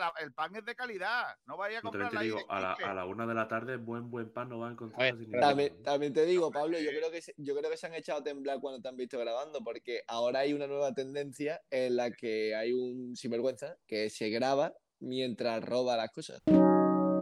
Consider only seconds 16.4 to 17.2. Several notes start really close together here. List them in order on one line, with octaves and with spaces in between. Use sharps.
D#4 F#3 C#4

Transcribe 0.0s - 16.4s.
la- el pan es de calidad. No vaya a comprar te la digo, a la, a la una de la tarde, buen buen pan no va a encontrar. A ver, sin ningún También, problema. también te digo, Pablo, yo creo, que se, yo creo que se han echado a temblar cuando te han visto grabando, porque ahora hay una nueva tendencia en la que hay un sinvergüenza que se graba mientras roba las cosas.